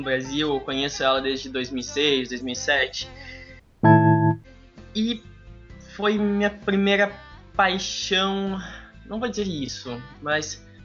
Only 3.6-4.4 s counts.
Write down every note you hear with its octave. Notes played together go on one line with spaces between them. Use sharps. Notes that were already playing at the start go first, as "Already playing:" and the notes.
A2 D#3 E4 A5 G#6